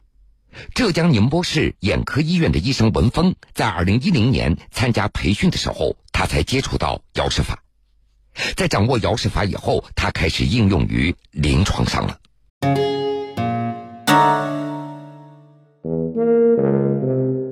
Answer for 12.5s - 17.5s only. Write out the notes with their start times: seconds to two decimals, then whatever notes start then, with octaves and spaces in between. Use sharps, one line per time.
12.62 C#3
12.75 G#4
13.37 A#2
14.07 D3 D4 D#4 C#5 E5 A#5
15.84 E2
16.15 A#3
16.57 C#2
17.01 C3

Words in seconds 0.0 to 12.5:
浙江宁波市眼科医院的医生文峰在二零一零年参加培训的时候，他才接触到姚氏法。在掌握姚氏法以后，他开始应用于临床上了。